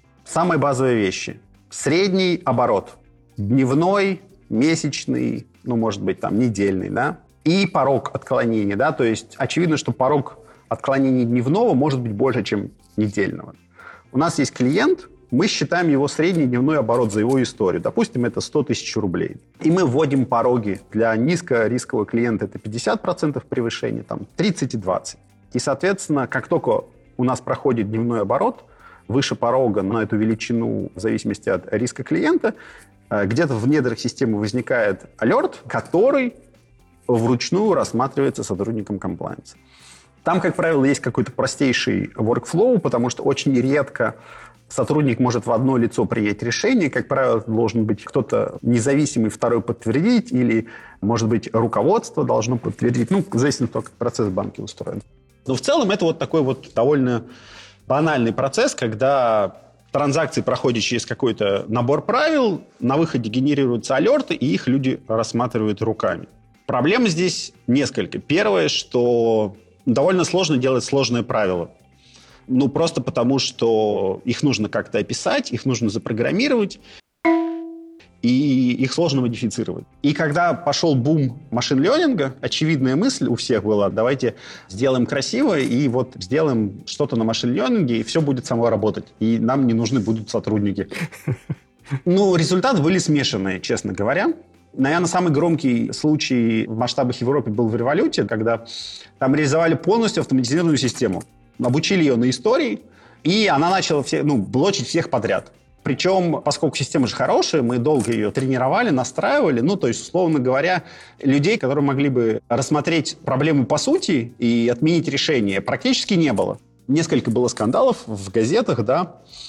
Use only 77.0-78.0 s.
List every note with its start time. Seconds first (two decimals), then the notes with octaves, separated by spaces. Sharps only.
77.25 E4 E5 F5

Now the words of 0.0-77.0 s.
Самые базовые вещи. Средний оборот– дневной, месячный, ну, может быть, там, недельный, да, и порог отклонений, да, то есть очевидно, что порог отклонений дневного может быть больше, чем недельного. У нас есть клиент, мы считаем его средний дневной оборот за его историю. Допустим, это 100 тысяч рублей. И мы вводим пороги. Для низкорискового клиента это 50% превышения, там 30 и 20. И, соответственно, как только у нас проходит дневной оборот, выше порога на эту величину в зависимости от риска клиента, где-то в недрах системы возникает алерт, который вручную рассматривается сотрудником комплайенса. Там, как правило, есть какой-то простейший workflow, потому что очень редко сотрудник может в одно лицо принять решение. Как правило, должен быть кто-то независимый, второй подтвердить, или, может быть, руководство должно подтвердить. Ну, зависит от того, как процесс в банке устроен. Но в целом это вот такой вот довольно банальный процесс, когда транзакции проходят через какой-то набор правил, на выходе генерируются алерты, и их люди рассматривают руками. Проблем здесь несколько. Первое, что довольно сложно делать сложные правила. Ну, просто потому, что их нужно как-то описать, их нужно запрограммировать,